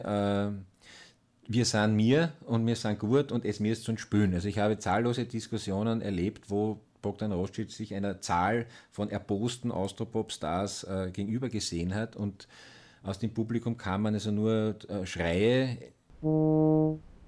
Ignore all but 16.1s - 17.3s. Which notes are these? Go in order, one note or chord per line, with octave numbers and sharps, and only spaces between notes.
D#3